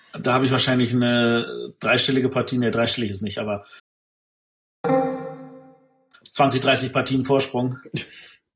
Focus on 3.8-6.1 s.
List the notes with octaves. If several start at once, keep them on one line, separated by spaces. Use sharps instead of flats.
D#3 C4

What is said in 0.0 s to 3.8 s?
Da habe ich wahrscheinlich eine dreistellige Partie, ne, dreistellig ist nicht, aber